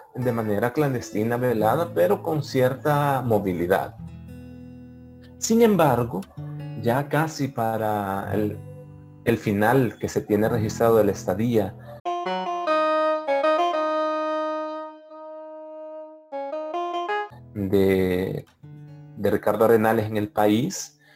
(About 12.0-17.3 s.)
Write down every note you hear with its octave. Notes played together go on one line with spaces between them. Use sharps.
F4
F#3
F4
D#4
C#4
D#4
F4
D#4
D#4
C#4
D#4
F4
F4
G#4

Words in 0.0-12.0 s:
de manera clandestina, velada, pero con cierta movilidad. Sin embargo, ya casi para el final que se tiene registrado de la estadía